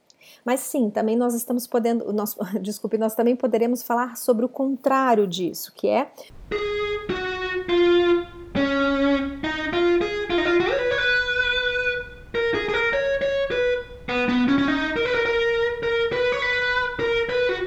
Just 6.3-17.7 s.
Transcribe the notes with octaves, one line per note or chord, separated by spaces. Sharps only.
G#4
F#4
F4
C#4
D#4
F4
G#4
F4
D#4
F4
F#4
C#5
B4
C#5
B4
A#4
G#4
G#4
A#4
C#5
C#5
B4
B3
B3
C#4
C#4
D#4
A#4
B4
A#4
A#4
A#4
B4
C#5
B4
A#4
B4
F#4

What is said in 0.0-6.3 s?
Mas sim, também nós estamos podendo, nós, desculpe, nós também poderemos falar sobre o contrário disso, que é